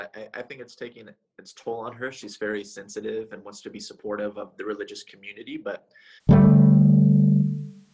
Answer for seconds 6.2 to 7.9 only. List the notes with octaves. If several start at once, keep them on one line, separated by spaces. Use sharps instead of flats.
D3 G3 A3